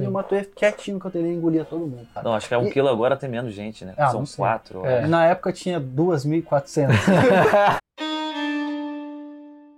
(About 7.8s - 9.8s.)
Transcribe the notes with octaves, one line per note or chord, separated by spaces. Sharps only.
D#4
D4